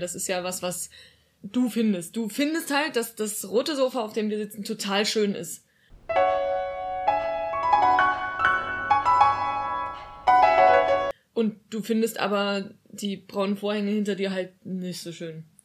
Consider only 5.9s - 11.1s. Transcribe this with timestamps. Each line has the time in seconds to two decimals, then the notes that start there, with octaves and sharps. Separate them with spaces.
6.09 E5
6.16 C#5 F#5
7.07 E5 G#5
7.53 C#6
7.63 B5
7.73 G#5
7.82 F#5 B5
7.99 C#6 F#6
8.39 E6
8.45 C#6 F#6
8.90 G#5 C#6
9.05 B5 E6
9.21 G#5 C#6
10.27 F#5 B5
10.42 E5 G#5
10.58 C#5 F#5
10.67 B4
10.73 C#5
10.88 C#5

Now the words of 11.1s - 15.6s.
Und du findest aber die braunen Vorhänge hinter dir halt nicht so schön.